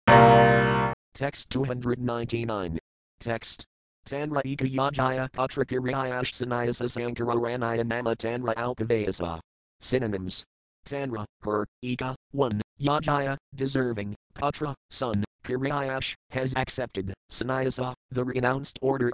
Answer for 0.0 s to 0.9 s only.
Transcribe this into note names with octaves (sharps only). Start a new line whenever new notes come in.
C2 A#2 G3 A#3